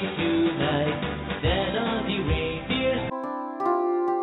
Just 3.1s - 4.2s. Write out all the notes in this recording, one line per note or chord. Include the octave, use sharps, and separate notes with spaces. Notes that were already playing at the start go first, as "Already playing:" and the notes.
Already playing: C4 E4
D4
G4
F4
G4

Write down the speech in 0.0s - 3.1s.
tonight? Then all the reindeers